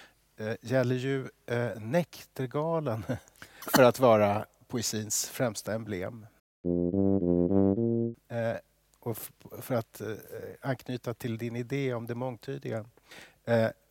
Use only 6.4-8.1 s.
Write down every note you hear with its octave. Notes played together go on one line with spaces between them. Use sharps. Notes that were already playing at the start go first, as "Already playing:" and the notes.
F2
G2
F2
G2
A#2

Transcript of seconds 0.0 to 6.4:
eh, gäller ju eh, nektergalen för att vara poesins främsta emblem.